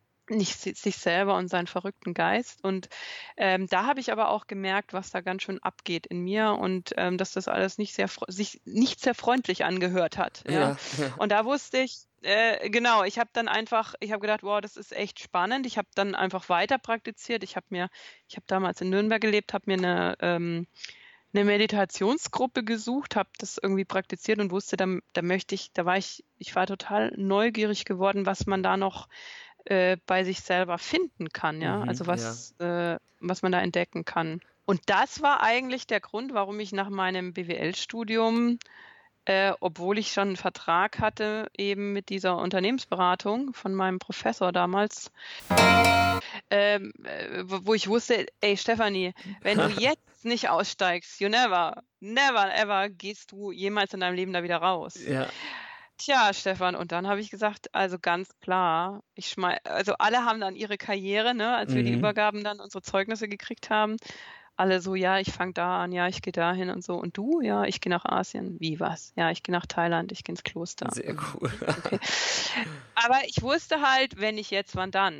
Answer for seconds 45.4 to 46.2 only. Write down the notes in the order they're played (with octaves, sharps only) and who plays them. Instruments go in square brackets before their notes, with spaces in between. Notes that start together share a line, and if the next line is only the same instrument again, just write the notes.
[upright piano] F2
[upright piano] F#2 [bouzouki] A#3
[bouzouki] A#3